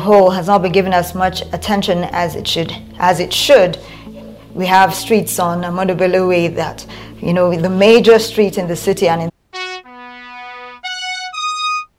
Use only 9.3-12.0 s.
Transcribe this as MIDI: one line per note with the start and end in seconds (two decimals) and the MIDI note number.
9.52 9.75 66
9.85 10.75 59
10.83 11.27 78
11.33 11.78 87